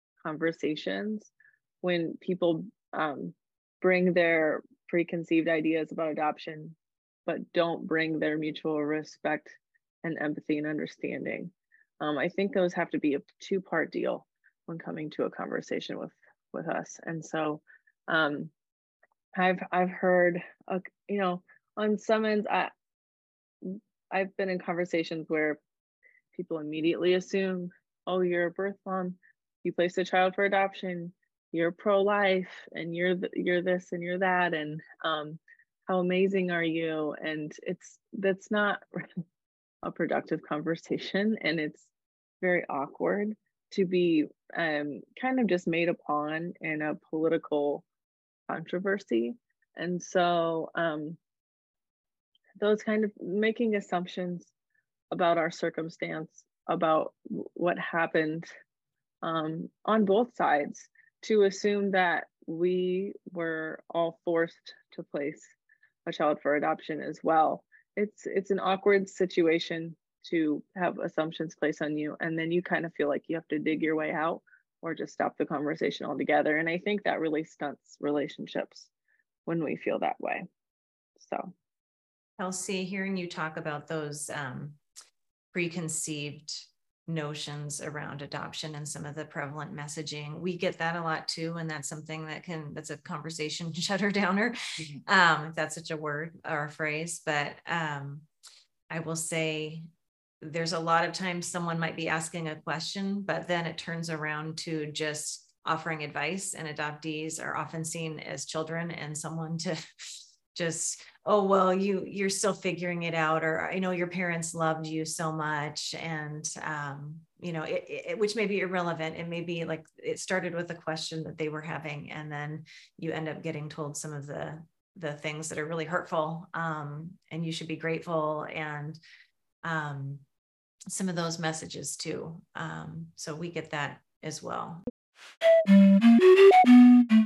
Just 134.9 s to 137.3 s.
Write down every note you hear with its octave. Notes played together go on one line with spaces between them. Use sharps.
E5
G3
A#3
F#4
G4
F#5
B3
A3